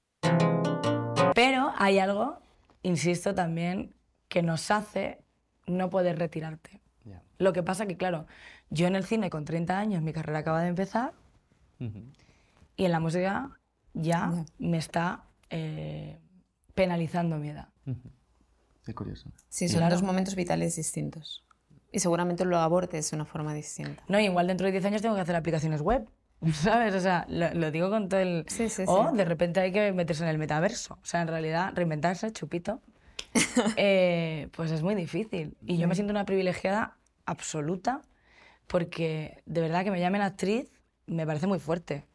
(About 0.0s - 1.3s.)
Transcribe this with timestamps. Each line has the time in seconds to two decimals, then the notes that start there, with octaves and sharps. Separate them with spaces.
0.23 C3 E3 F3
0.40 G#3
0.65 D4
0.83 A#2 D4
1.16 C#3 F3 F#3 B3 C4 G#4